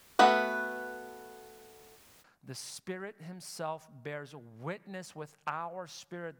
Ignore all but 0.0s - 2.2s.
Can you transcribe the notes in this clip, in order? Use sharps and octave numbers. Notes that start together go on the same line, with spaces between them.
A3 B3 F#4 B4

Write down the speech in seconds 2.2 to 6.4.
The Spirit Himself bears witness with our spirit